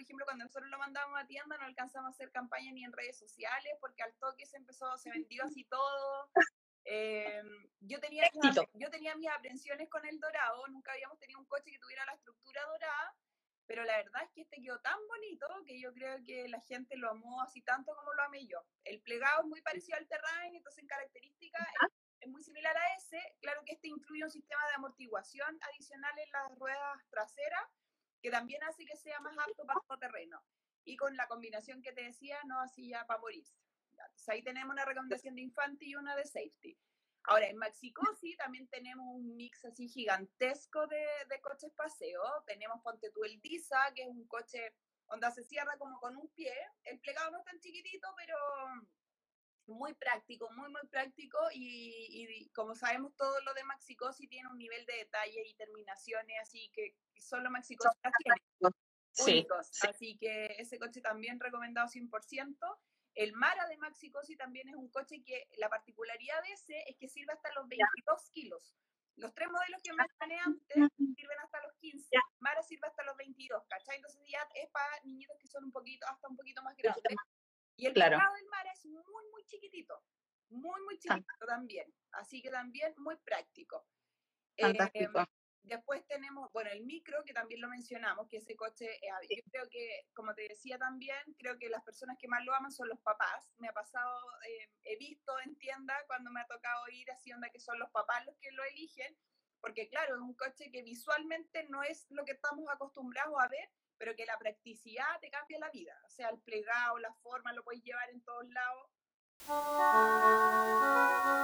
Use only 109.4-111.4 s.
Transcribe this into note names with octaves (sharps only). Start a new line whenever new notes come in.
D4
D4
F#4
A3
F#4
A3
F#4
A3
F#4
C#4
B4
F#4
C#4